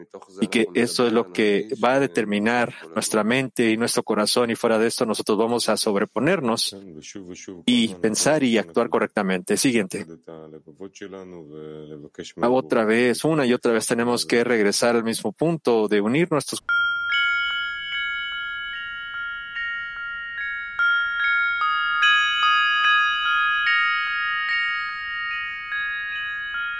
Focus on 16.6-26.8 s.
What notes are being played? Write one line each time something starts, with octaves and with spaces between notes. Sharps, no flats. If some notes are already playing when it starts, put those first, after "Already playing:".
F6
G#6 C#7 F#7
F6
G#6 C#7 F#7
F6
A#6 C#7 F7
F6
A#6 C#7 F7
F6
G#6 C#7
F6
G#6 C#7
D#6
G#6 D#7 F#7
D#6
G#6 D#7 F#7
F6
A#6 C#7 F7
F6
A#6 C#7 F7
G#6
D#7 F#7
G#6
D#7 F#7
F6